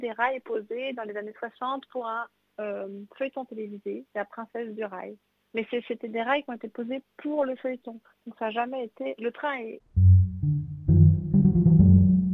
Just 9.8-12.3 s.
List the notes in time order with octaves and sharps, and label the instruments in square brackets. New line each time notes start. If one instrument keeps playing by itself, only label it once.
[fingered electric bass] F#2
D3
F#2 D#3 F3
D3 G3
F#3
F3
E3 F#3
F#2 F#3 G#3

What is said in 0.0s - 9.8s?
des rails posés dans les années 60 pour un feuilleton télévisé, La Princesse du Rail. Mais c'était des rails qui ont été posés pour le feuilleton. Ça n'a jamais été. Le train,